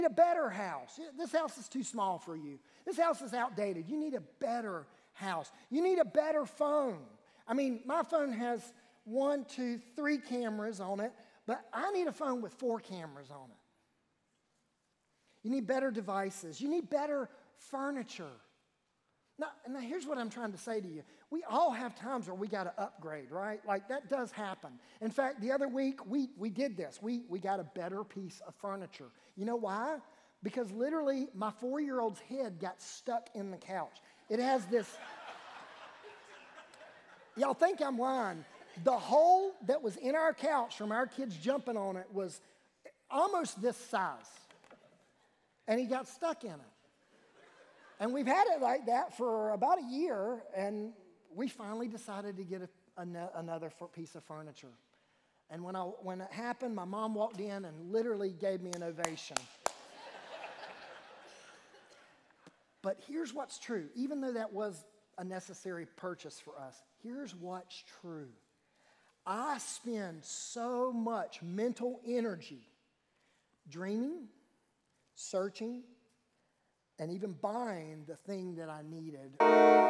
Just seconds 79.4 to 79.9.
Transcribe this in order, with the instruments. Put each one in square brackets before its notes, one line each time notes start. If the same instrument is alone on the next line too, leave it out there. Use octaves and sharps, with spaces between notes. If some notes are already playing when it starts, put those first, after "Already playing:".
Already playing: [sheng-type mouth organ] A3 D#4 F#4 A#4 F#5